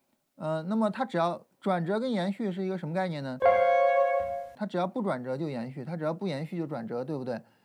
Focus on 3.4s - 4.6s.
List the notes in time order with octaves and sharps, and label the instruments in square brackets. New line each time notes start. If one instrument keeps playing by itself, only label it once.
[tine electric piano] C5 F5 [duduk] C#5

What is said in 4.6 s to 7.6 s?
它只要不转折就延续，它只要不延续就转折，对不对？